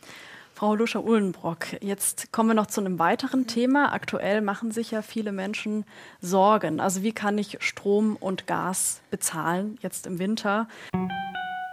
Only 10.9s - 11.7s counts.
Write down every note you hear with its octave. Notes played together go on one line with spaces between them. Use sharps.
F#3
G5
F#5